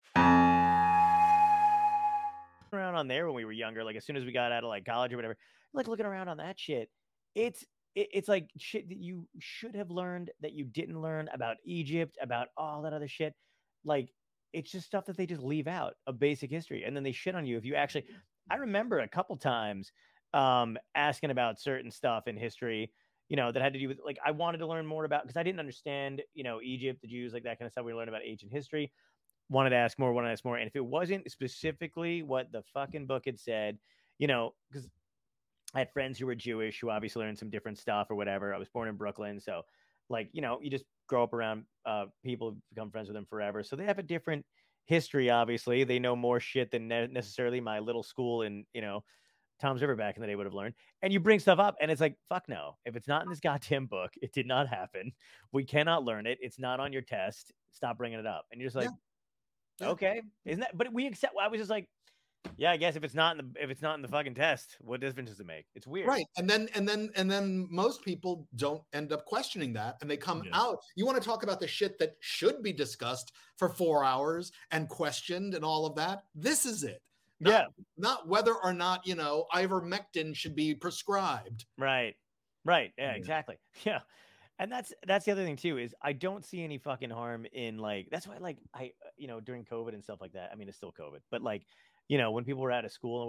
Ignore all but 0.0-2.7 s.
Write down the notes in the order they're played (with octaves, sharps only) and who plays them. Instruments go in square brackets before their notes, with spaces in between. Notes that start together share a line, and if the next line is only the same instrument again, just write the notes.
[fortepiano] F2 [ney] G#5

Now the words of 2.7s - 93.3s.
around on there when we were younger, like as soon as we got out of like college or whatever, like looking around on that shit, it's it, it's like shit that you should have learned that you didn't learn about Egypt, about all that other shit. Like it's just stuff that they just leave out of basic history, and then they shit on you if you actually. I remember a couple times um asking about certain stuff in history you know, that had to do with like I wanted to learn more about because I didn't understand, you know, Egypt, the Jews, like that kind of stuff. We learned about ancient history. Wanted to ask more, wanted to ask more. And if it wasn't specifically what the fucking book had said, you know, because I had friends who were Jewish who obviously learned some different stuff or whatever. I was born in Brooklyn, so like you know, you just grow up around uh, people, become friends with them forever. So they have a different history. Obviously, they know more shit than ne- necessarily my little school in you know Toms River back in the day would have learned. And you bring stuff up, and it's like, fuck no. If it's not in this goddamn book, it did not happen. We cannot learn it. It's not on your test. Stop bringing it up. And you're just like, Yeah. Yeah. okay, isn't that? But we accept. I was just like, yeah, I guess if it's not in the if it's not in the fucking test, what difference does it make? It's weird, Right. And then and then and then most people don't end up questioning that and they come Yeah. out. You want to talk about the shit that should be discussed for 4 hours and questioned and all of that? This is it. Not, Yeah, Not whether or not, you know, ivermectin should be prescribed. right, right. Yeah, Yeah. exactly. Yeah. And that's that's the other thing too is I don't see any fucking harm in like that's why like I uh, you know during COVID and stuff like that. I mean it's still COVID, but like you know when people were out of school and